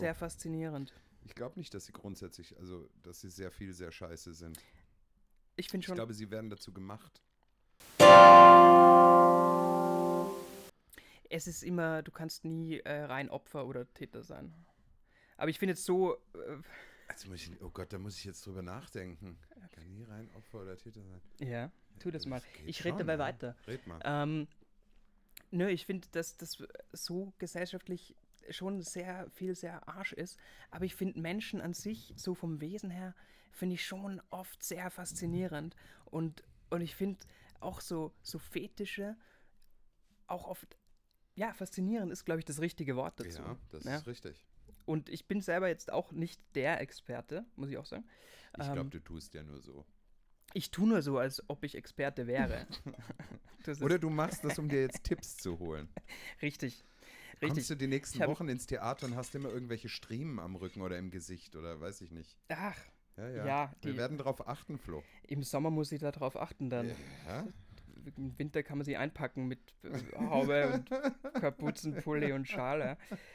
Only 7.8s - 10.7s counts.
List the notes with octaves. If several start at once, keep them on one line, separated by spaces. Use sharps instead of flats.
F3 G3 C4 F4 D5